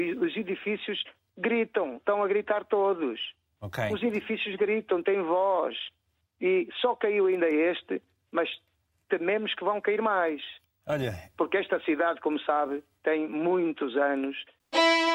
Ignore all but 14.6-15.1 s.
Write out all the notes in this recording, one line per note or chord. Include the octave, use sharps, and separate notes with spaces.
E4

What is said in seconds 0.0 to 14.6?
E Os edifícios gritam, estão a gritar todos. Ok. Os edifícios gritam, têm voz. E só caiu ainda este, mas tememos que vão cair mais. Olha, Porque esta cidade, como sabe, tem muitos anos